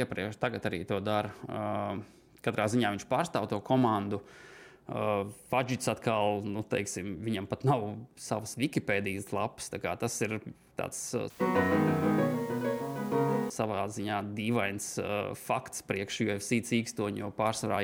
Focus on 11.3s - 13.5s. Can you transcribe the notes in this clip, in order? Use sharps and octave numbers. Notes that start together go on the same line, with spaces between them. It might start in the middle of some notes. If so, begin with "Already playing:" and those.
F#3 B3
F#2 B4
D#3 G#3 B3
F#2
D#3 G#3 B3
B2 C#5
A#3
B2 B4
B4
A#3 C#5
C#3
G#3 B3 B4
C#3 A#4
G#3 B3